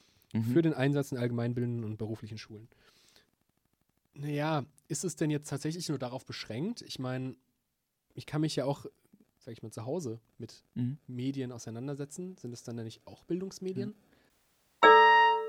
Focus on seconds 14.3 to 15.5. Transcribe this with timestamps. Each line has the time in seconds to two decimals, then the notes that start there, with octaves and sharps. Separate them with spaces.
14.83 A4 D5 A#5 E6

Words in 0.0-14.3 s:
Mhm. für den Einsatz in allgemeinbildenden und beruflichen Schulen. Naja, ist es denn jetzt tatsächlich nur darauf beschränkt? Ich meine, ich kann mich ja auch, sag ich mal, zu Hause mit Mhm. Medien auseinandersetzen. Sind es dann ja nicht auch Bildungsmedien?